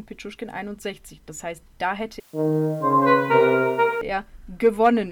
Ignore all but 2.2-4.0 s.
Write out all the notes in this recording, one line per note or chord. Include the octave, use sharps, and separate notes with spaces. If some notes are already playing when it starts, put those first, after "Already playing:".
D#3
C#3 C5
C5
B4
C3 A#4
A#4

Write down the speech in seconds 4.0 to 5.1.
er gewonnen,